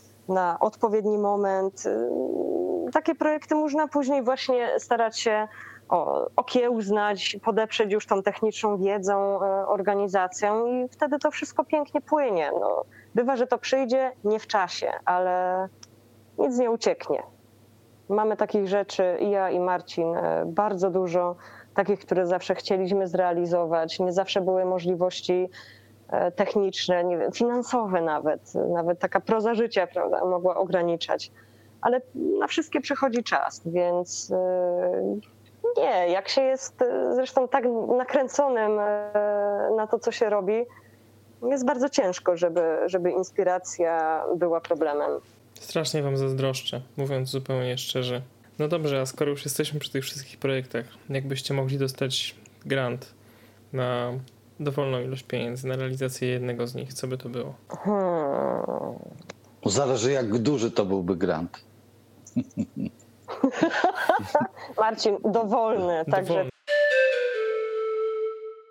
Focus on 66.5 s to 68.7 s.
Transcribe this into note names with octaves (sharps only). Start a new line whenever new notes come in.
D5
C5
B4
A4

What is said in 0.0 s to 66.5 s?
na odpowiedni moment. Takie projekty można później właśnie starać się okiełznać, podeprzeć już tą techniczną wiedzą, e, organizacją i wtedy to wszystko pięknie płynie. No, bywa, że to przyjdzie nie w czasie, ale nic nie ucieknie. Mamy takich rzeczy, i ja i Marcin, e, bardzo dużo, takich, które zawsze chcieliśmy zrealizować. Nie zawsze były możliwości e, techniczne, nie wiem, finansowe nawet. Nawet taka proza życia prawda, mogła ograniczać. Ale na wszystkie przychodzi czas, więc nie, jak się jest e, zresztą tak nakręconym e, na to, co się robi, jest bardzo ciężko, żeby, żeby inspiracja była problemem. Strasznie wam zazdroszczę, mówiąc zupełnie szczerze. No dobrze, a skoro już jesteśmy przy tych wszystkich projektach, jakbyście mogli dostać grant na dowolną ilość pieniędzy na realizację jednego z nich, co by to było? Hmm. Zależy jak duży to byłby grant. Marcin, dowolny, także Dowolny.